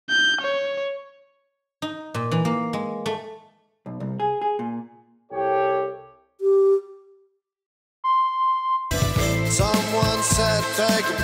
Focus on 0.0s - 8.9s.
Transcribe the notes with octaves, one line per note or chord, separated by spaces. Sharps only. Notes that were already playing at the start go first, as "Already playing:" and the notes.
G6
C#5
D#4
A#2
E3
A#3
G#3
A3
B1
C2
G#4
G#4
A#2
C2 G4 A4 C#5
G4
C6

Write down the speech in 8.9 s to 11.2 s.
Someone said take a